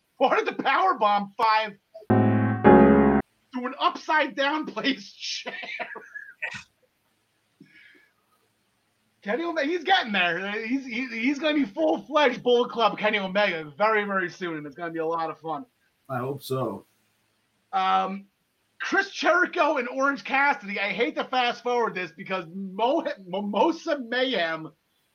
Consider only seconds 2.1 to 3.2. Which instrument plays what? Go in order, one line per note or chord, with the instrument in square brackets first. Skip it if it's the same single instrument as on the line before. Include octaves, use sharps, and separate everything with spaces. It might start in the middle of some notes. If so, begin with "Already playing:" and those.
Already playing: [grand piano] A2 G#3 C4 [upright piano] F#4
[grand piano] C#2 C#3 F#3 A3 C#4 [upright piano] G#4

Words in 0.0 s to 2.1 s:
wanted the power bomb five